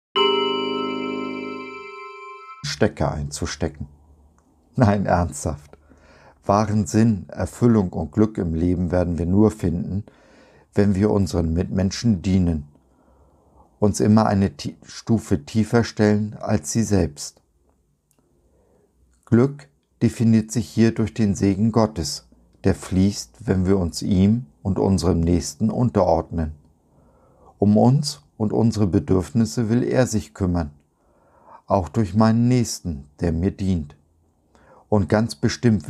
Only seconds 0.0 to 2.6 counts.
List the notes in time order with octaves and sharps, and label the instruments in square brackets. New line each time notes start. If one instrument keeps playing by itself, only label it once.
[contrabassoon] G#1 [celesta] G4 G#4 A#5 [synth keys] C6 E6 D7 [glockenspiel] F#7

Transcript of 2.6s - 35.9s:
Stecker einzustecken. Nein, ernsthaft. Wahren Sinn, Erfüllung und Glück im Leben werden wir nur finden, wenn wir unseren Mitmenschen dienen, uns immer eine Stufe tiefer stellen als sie selbst. Glück definiert sich hier durch den Segen Gottes, der fließt, wenn wir uns ihm und unserem Nächsten unterordnen. Um uns und unsere Bedürfnisse will er sich kümmern, auch durch meinen Nächsten, der mir dient. Und ganz bestimmt